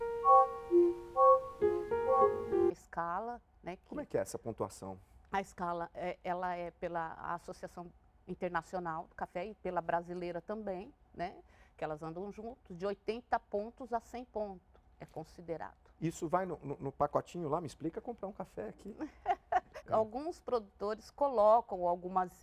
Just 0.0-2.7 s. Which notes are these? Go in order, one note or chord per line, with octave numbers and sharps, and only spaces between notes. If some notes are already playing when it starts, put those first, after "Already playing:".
Already playing: A#4
C5 G5 C#6
F4
C5 G5 C#6
F4 G#4
A#4
C5 G5 C#6
G#4
F4 G4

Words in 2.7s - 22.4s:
escala. Né, que Como é que é essa pontuação? A escala, é, ela é pela Associação Internacional do Café e pela brasileira também, né? que elas andam juntos, de 80 pontos a 100 pontos, é considerado. Isso vai no, no, no pacotinho lá? Me explica comprar um café aqui. Alguns produtores colocam, algumas